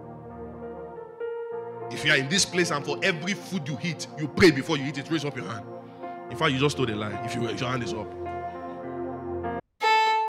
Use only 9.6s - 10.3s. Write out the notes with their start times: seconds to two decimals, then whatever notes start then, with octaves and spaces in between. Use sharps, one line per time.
9.82 A4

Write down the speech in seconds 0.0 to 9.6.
If you are in this place and for every food you eat, you pray before you eat it, raise up your hand. In fact, you just told a lie if, you, if your hand is up.